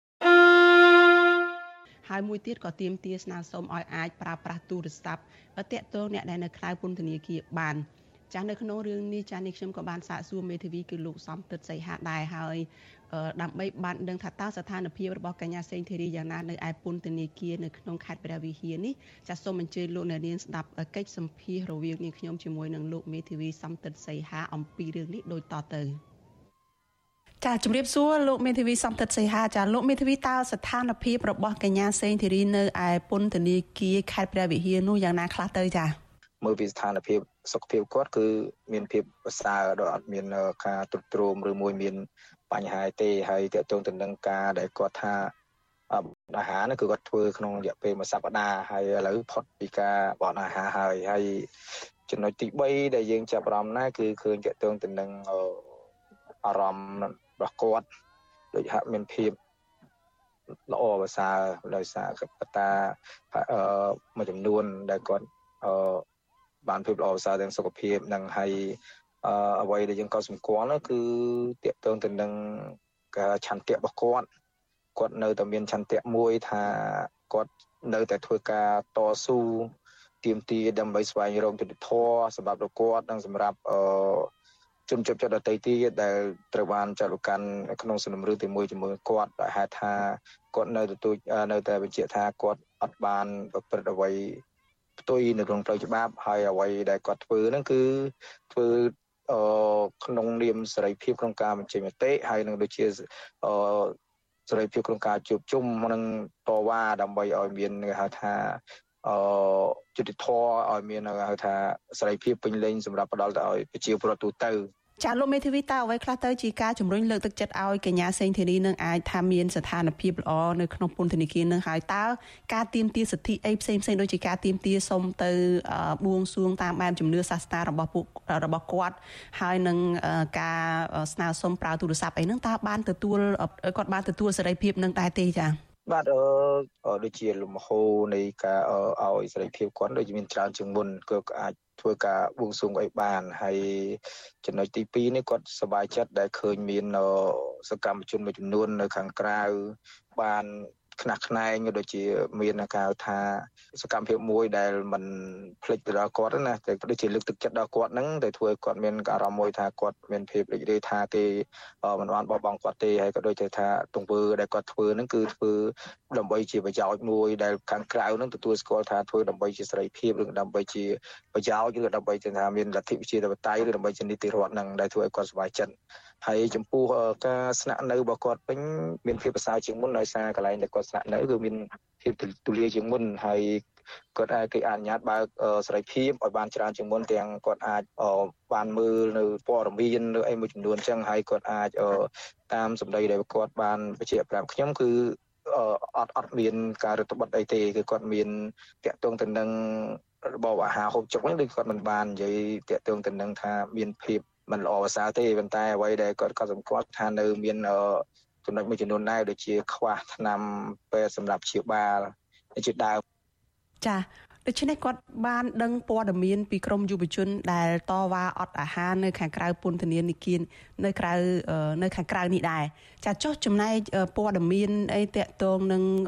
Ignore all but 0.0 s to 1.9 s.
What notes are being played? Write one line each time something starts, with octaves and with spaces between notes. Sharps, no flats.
F4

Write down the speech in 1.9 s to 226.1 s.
ហើយមួយទៀតក៏ទាមទារស្នើសុំឲ្យអាចប្រើប្រាស់ទូរស័ព្ទតាក់ទងអ្នកដែលនៅក្រៅពន្ធនាគារបានចាស់នៅក្នុងរឿងនេះចាស់នេះខ្ញុំក៏បានសាកសួរមេធាវីគឺលោកសំទិតសីហាដែរហើយដើម្បីបានដឹងថាតើស្ថានភាពរបស់កញ្ញាសេងធីរីយ៉ាងណានៅឯពន្ធនាគារនៅក្នុងខេត្តព្រះវិហារនេះចាសសូមអញ្ជើញលោកអ្នកនាងស្ដាប់កិច្ចសម្ភាសរវាងនាងខ្ញុំជាមួយនឹងលោកមេធាវីសំទិតសីហាអំពីរឿងនេះដូចតទៅចាជំរាបសួរលោកមេធាវីសំទិតសីហាចាលោកមេធាវីតើស្ថានភាពរបស់កញ្ញាសេងធីរីនៅឯពន្ធនាគារខេត្តព្រះវិហារនោះយ៉ាងណាខ្លះទៅចាមើលពីស្ថានភាពសុខភាពគាត់គឺមានភាពប្រសើរដោយអត់មានការទ្រុឌទ្រោមឬមួយមានបញ្ហាទេហើយតកតងទៅនឹងការដែលគាត់ថាអាហារនោះគឺគាត់ធ្វើក្នុងរយៈពេលមួយសប្តាហ៍ហើយឥឡូវផុតពីការបត់អាហារហើយហើយ ចំណុចទី3ដែលយើងចាប់អារម្មណ៍ណាគឺឃើញតកតងទៅនឹង អារម្មណ៍របស់គាត់ដូចហាក់មានភាពល្អប្រសើរដោយសារកត្តាមួយចំនួនដែលគាត់បានភាពល្អប្រសើរទាំងសុខភាពនិងហើយអ្វីដែលយើងក៏សម្គាល់នោះគឺតកតងទៅនឹងការឆន្ទៈរបស់គាត់គាត់នៅតែមានឆន្ទៈមួយថាគាត់នៅតែធ្វើការតស៊ូទៀមទាដើម្បីស្វែងរកយុត្តិធម៌សម្រាប់លោកគាត់និងសម្រាប់អឺជនជាប់ចិត្តដតីទៀតដែលត្រូវបានចាត់ប្រកាន់ក្នុងសំណុំរឿងទីមួយជាមួយគាត់ដែលហេតុថាគាត់នៅទទួលនៅតែបញ្ជាក់ថាគាត់អត់បានប្រព្រឹត្តអ្វីផ្ទុយនៅក្នុងផ្លូវច្បាប់ហើយអ្វីដែលគាត់ធ្វើហ្នឹងគឺធ្វើអឺក្នុងនាមសេរីភាពក្នុងការបញ្ចេញមតិហើយនឹងដូចជាអឺសេរីភាពក្នុងការជួបជុំនិងតវ៉ាដើម្បីឲ្យមានគេហៅថាអឺយុតិធធឲ្យមានហៅថាសេរីភាពពេញលេញសម្រាប់ផ្ដល់ទៅឲ្យប្រជាពលរដ្ឋទូទៅចាលោកមេធាវីតើអ្វីខ្លះទៅជាការជំរុញលើកទឹកចិត្តឲ្យកញ្ញាសេងធីរីនឹងអាចថាមានស្ថានភាពល្អនៅក្នុងពន្ធនាគារនឹងហើយតើការទៀមទាសិទ្ធិអីផ្សេងផ្សេងដូចជាការទៀមទាសុំទៅបួងសួងតាមបែបជំនឿសាសនារបស់ពួករបស់គាត់ហើយនឹងការស្នើសុំប្រើទូរស័ព្ទអីហ្នឹងតើបានទទួលគាត់បានទទួលសេរីភាពនឹងដែរទេចា៎បាទអឺដូចជាលំហូរនៃការឲ្យសេរីភាពគាត់ដូចមានច្រើនជាងមុនគឺអាច ធ្វើការបួងសួងអីបានហើយ ចំណុចទី2នេះគាត់សប្បាយចិត្តដែលឃើញមាន សកម្មជនមួយចំនួននៅខាងក្រៅបានខ្នះខ្នែងដូចជាមានការថាសកម្មភាពមួយដែលมันផ្លិចទៅដល់គាត់ណាតែដូចជាលើកទឹកចិត្តដល់គាត់ហ្នឹងតែធ្វើឲ្យគាត់មានអារម្មណ៍មួយថាគាត់មានភាពរីករាយថាគេមិនបានបោះបង់គាត់ទេហើយក៏ដូចជាថាទង្វើដែលគាត់ធ្វើហ្នឹងគឺធ្វើដើម្បីជាប្រយោជន៍មួយដែលខាងក្រៅហ្នឹងទទួលស្គាល់ថាធ្វើដើម្បីជាសេរីភាពឬដើម្បីជាប្រយោជន៍ឬដើម្បីថាមានលទ្ធិប្រជាធិបតេយ្យឬដើម្បីជានីតិរដ្ឋហ្នឹងដែលធ្វើឲ្យគាត់សប្បាយចិត្តហើយចំពោះការស្នាក់នៅរបស់គាត់វិញមានភាពប្រសើរជាងមុនដោយសារកន្លែងដែលគាត់ស្នាក់នៅគឺមានភាពទូលាយជាងមុនហើយគាត់អាចគេអនុញ្ញាតបើកសេរីភាពឲ្យបានច្រើនជាងមុនទាំងគាត់អាចបានមើលនៅព័ត៌មានឬអីមួយចំនួនអញ្ចឹងហើយគាត់អាចតាមសម្ដីដែលគាត់បានបញ្ជាក់ប្រាប់ខ្ញុំគឺអត់អត់មានការរដ្ឋបတ်អីទេគឺគាត់មានតាក់ទងទៅនឹងរបបអាហារហូបចុកហ្នឹងដូចគាត់មិនបាននិយាយតាក់ទងទៅនឹងថាមានភាពមិនល្អប្រសើរទេប៉ុន្តែអ្វីដែលគាត់ក៏សម្គាល់ថានៅមានចំណុចមួយចំនួនដែរដូចជាខ្វះថ្នាំពេទ្យសម្រាប់ព្យាបាលជាដើមចាដូច្នេះគាត់បានដឹងព័ត៌មានពីក្រមយុវជន ដែលតវ៉ាអត់អាហារនៅខាងក្រៅពន្ធនាគារនៅក្រៅនៅខាងក្រៅនេះដែរចាចុះចំណែកព័ត៌មានអីតាក់ទងនឹង